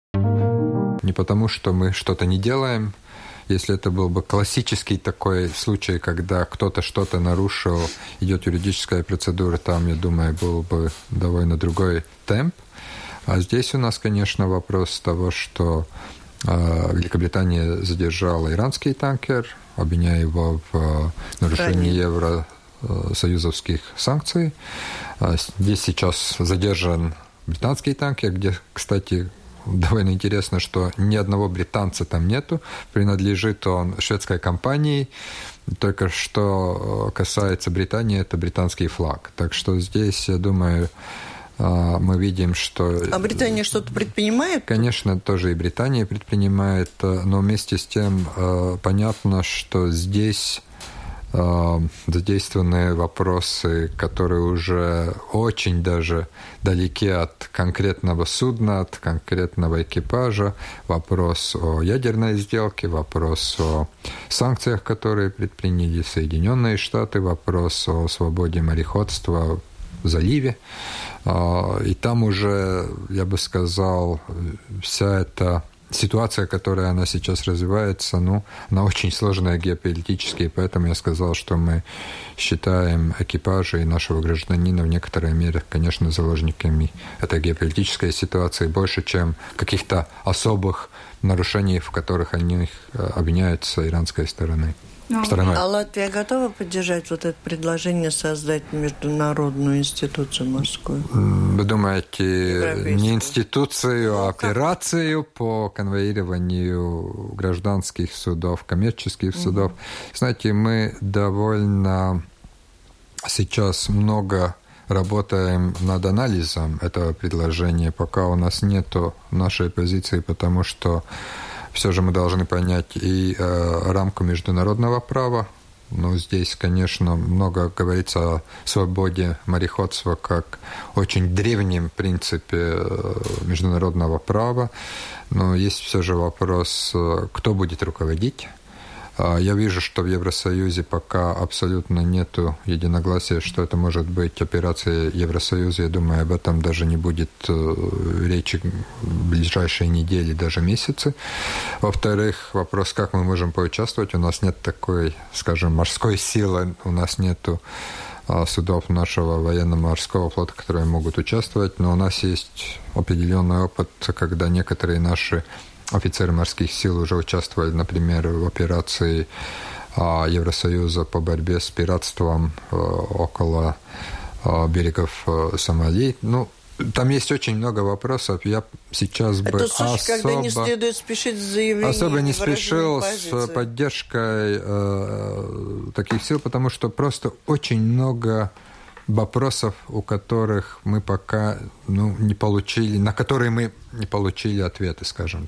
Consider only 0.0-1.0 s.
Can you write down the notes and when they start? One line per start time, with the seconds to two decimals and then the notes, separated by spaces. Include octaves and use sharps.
0.14 G2
0.24 G#2 A#3
0.41 A#3
0.47 A#2
0.58 D#3
0.69 B2
0.75 G3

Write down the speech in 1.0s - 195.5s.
Не потому, что мы что-то не делаем. Если это был бы классический такой случай, когда кто-то что-то нарушил, идет юридическая процедура, там, я думаю, был бы довольно другой темп. А здесь у нас, конечно, вопрос того, что э, Великобритания задержала иранский танкер, обвиняя его в э, нарушении евро союзовских санкций. А здесь сейчас задержан британский танкер, где, кстати, довольно интересно, что ни одного британца там нету. Принадлежит он шведской компании. Только что э, касается Британии, это британский флаг. Так что здесь, я думаю, э, мы видим, что... А Британия что-то предпринимает? Конечно, тоже и Британия предпринимает, но вместе с тем понятно, что здесь Э, задействованы вопросы, которые уже очень даже далеки от конкретного судна, от конкретного экипажа, вопрос о ядерной сделке, вопрос о санкциях, которые предприняли Соединенные Штаты, вопрос о свободе мореходства в заливе. Э, и там уже, я бы сказал, вся эта ситуация, которая она сейчас развивается, ну, она очень сложная геополитически, и поэтому я сказал, что мы считаем экипажа и нашего гражданина в некоторой мере, конечно, заложниками этой геополитической ситуации больше, чем каких-то особых нарушений, в которых они обвиняют с иранской стороны. Ну, стороной. А Латвия готова поддержать вот это предложение создать международную институцию морскую? Вы думаете, не институцию, а операцию по конвоированию гражданских судов, коммерческих угу. судов? Знаете, мы довольно сейчас много работаем над анализом этого предложения, пока у нас нету нашей позиции, потому что все же мы должны понять и э, рамку международного права, Но здесь, конечно, много говорится о свободе мореходства как очень древнем принципе э, международного права. Но есть все же вопрос, э, кто будет руководить я вижу, что в Евросоюзе пока абсолютно нет единогласия, что это может быть операция Евросоюза. Я думаю, об этом даже не будет э, речи в ближайшие недели, даже месяцы. Во-вторых, вопрос, как мы можем поучаствовать. У нас нет такой, скажем, морской силы, у нас нет а, судов нашего военно-морского флота, которые могут участвовать, но у нас есть определенный опыт, когда некоторые наши офицеры морских сил уже участвовали, например, в операции а, Евросоюза по борьбе с пиратством э, около а, берегов э, Сомали. Ну, там есть очень много вопросов. Я сейчас бы Это случай, особо, когда не следует спешить с заявлением. Особо не спешил с поддержкой э, таких сил, потому что просто очень много вопросов, у которых мы пока ну, не получили, на которые мы не получили ответы, скажем